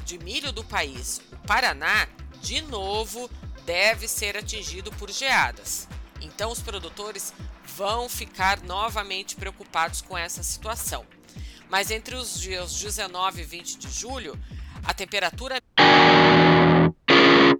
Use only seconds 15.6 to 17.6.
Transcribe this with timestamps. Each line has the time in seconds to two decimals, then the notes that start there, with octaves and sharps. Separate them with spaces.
15.79 E2 D4 F#4 A#4 G5 G#5
17.10 C#4 F4 G#4 A#4